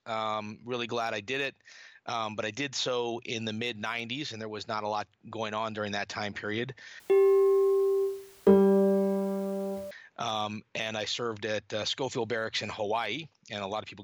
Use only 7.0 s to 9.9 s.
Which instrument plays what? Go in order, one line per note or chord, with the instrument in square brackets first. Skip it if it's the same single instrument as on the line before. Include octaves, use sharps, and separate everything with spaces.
[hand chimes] G4
[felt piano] G3 [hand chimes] D5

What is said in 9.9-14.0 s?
Um, and I served at uh, Schofield Barracks in Hawaii, and a lot of people